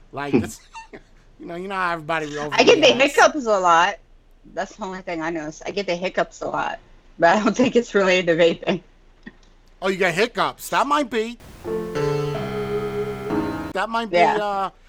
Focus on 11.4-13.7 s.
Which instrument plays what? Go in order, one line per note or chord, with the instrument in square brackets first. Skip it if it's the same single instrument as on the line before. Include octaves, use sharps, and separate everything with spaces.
[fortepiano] F3 A3
[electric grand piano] D3 A4 [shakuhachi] G#4 [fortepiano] C5
[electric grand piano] C2 [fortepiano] E5
[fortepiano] E2 G#2 [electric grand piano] C#3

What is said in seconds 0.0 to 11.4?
Like, it's, you know, you know how everybody. I get the hiccups a lot. That's the only thing I notice. I get the hiccups a lot, but I don't think it's related to vaping. Oh, you got hiccups. That might be.